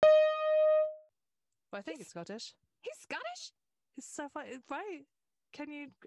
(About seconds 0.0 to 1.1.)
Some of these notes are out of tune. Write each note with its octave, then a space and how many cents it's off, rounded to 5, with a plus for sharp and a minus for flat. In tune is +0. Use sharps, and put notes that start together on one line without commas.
D#5 -10